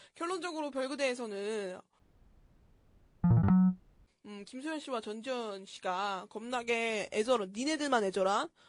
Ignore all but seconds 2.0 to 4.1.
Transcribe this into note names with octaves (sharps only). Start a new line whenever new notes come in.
F3
A#2
E3
G2
F#3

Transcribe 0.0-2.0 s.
결론적으로 별그대에서는